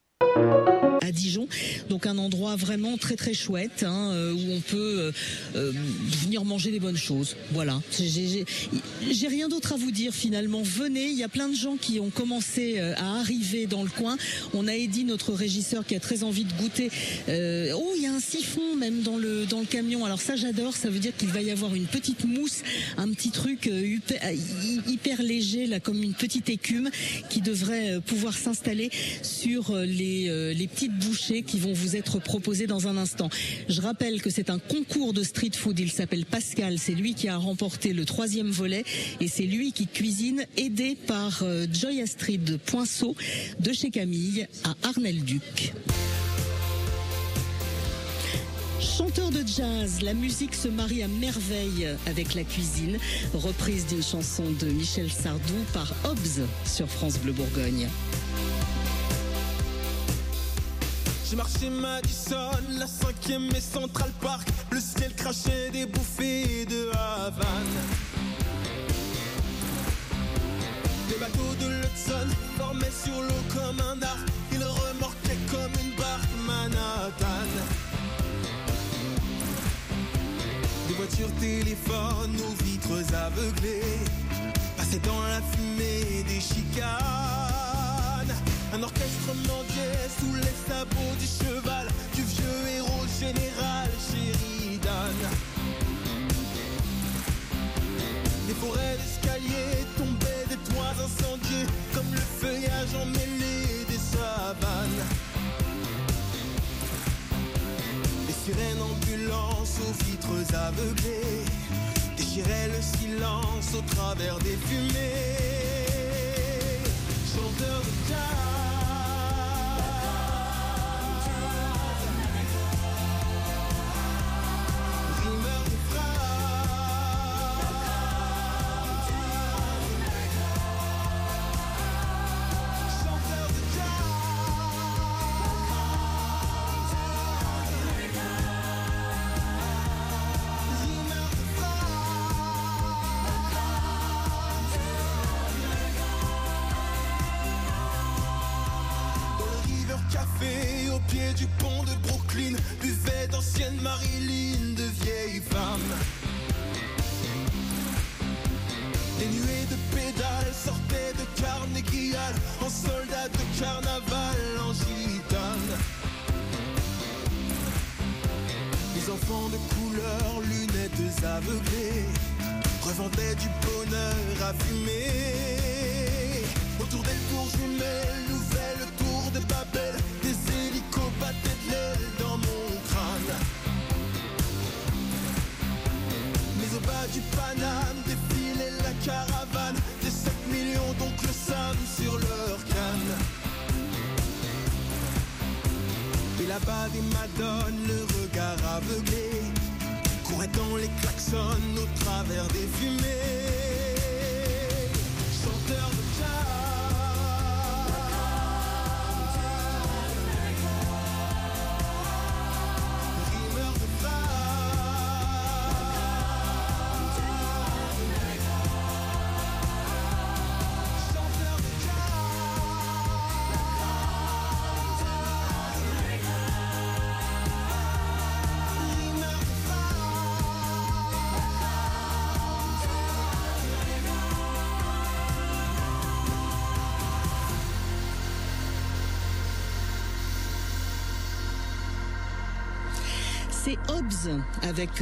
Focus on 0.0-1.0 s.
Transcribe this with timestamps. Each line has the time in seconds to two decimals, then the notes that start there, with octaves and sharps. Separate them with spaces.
0.21 B4
0.36 A#2
0.52 C#5
0.67 F#4
0.82 C#4